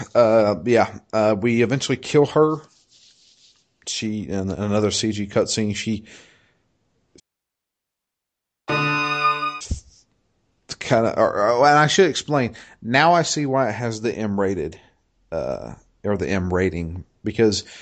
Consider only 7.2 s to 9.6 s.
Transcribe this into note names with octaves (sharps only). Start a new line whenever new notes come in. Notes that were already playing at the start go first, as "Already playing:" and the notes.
D3 D#6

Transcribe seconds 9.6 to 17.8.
kind of, or, or- and I should explain, now I see why it has the M rated, uh, or the M rating, because,